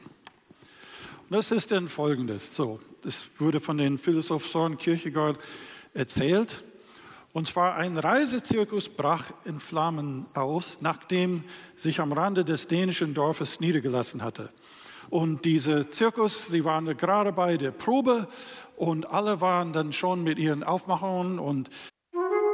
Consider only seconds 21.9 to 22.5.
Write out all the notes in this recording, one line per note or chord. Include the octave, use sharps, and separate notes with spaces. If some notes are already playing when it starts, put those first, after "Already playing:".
F4
F#4
G#4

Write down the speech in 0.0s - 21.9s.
Und das ist denn folgendes. So, das wurde von den Philosoph Soren Kierkegaard erzählt. Und zwar ein Reisezirkus brach in Flammen aus, nachdem sich am Rande des dänischen Dorfes niedergelassen hatte. Und diese Zirkus, die waren gerade bei der Probe und alle waren dann schon mit ihren Aufmachungen und